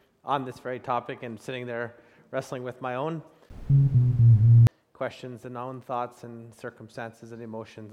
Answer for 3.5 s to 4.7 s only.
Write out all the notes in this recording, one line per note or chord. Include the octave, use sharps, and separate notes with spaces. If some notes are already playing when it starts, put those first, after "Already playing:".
C#3
B2
A#2
G#2
A#2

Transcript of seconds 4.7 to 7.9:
questions and own thoughts and circumstances and emotions.